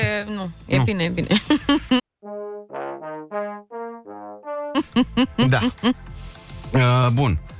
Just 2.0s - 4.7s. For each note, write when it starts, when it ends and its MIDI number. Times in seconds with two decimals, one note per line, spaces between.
2.24 2.59 56
2.70 2.93 37
3.01 3.20 51
3.32 3.56 56
3.71 3.96 58
4.07 4.35 44
4.43 4.72 62